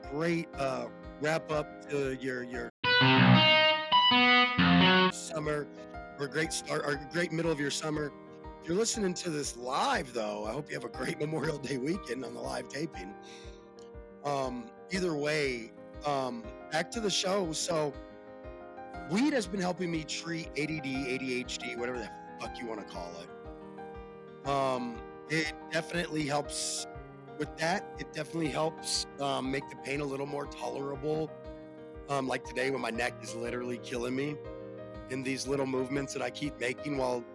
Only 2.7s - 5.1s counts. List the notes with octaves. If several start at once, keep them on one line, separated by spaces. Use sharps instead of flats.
B4
C3
B1
D#4
B5
B3
F2
F#3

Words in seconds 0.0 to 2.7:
great uh, wrap up to your your